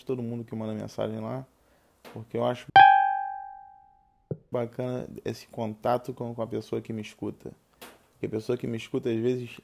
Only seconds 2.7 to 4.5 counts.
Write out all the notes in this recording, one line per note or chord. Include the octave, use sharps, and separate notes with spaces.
G5 G#5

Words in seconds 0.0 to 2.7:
todo mundo que manda mensagem lá, porque eu acho